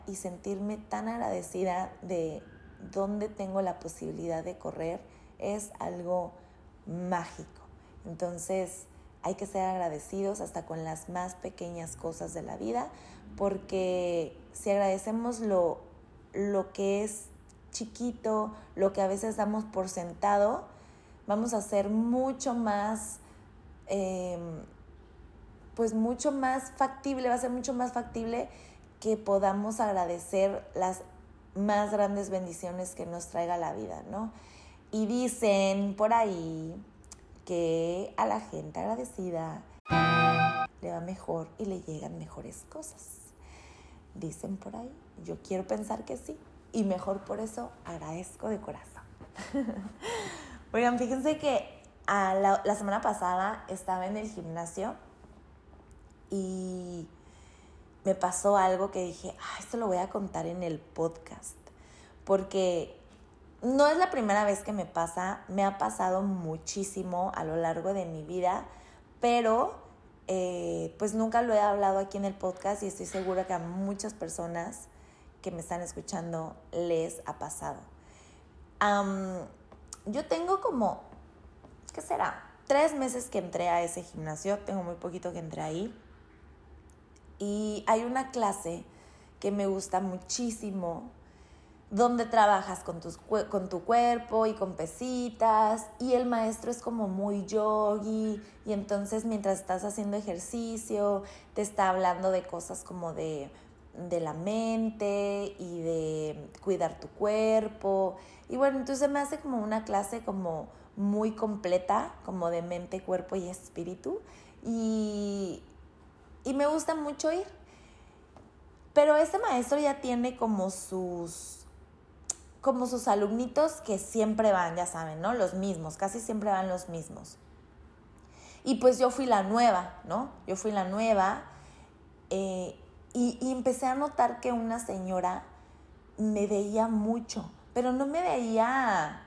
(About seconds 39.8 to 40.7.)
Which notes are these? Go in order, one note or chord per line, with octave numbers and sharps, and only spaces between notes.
A#2 E3 E4 G5 D#6